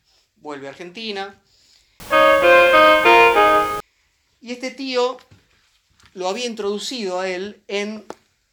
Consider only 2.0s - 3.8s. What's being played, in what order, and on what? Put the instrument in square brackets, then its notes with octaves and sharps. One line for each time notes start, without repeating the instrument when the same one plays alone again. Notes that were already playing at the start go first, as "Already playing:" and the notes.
[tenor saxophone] D#4 [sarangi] C#5
[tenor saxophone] F4 [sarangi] C5
[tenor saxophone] D#4
[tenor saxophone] F4 [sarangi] A#4
[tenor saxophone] D#4 [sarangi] G#4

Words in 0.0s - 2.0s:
vuelve a Argentina,